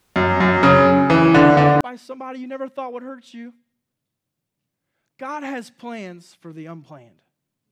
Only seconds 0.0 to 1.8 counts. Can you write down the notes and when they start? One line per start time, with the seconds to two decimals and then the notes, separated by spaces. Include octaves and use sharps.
0.16 F#2
0.40 F#2
0.63 C#3
1.10 E3
1.34 D3
1.57 D3